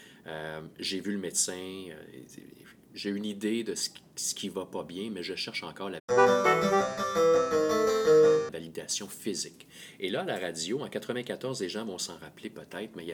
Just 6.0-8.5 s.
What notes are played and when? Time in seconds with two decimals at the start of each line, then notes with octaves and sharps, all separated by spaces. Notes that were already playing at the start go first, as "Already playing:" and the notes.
6.09 B2
6.17 G4 B4
6.27 G3
6.44 E3 F#4 A4
6.62 G3
6.71 G4
6.80 C3
6.98 G3
7.15 E3
7.34 C3
7.51 D#3
7.69 A3
7.87 C4
8.05 D#3
8.23 C3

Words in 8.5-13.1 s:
validation physique. Et là, la radio, en 94, les gens vont s'en rappeler peut-être, mais il y,